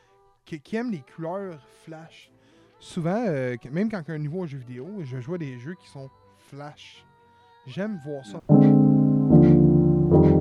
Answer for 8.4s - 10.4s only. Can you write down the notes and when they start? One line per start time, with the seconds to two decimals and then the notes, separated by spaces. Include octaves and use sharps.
8.49 D3 G#3 C4
9.30 D#2 D3 F3
10.11 F2 D#3 G3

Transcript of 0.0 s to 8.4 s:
qui, qui aime les couleurs flash. Souvent, euh, même quand il y a un niveau en jeu vidéo, je joue à des jeux qui sont flash. J'aime voir ça Mm.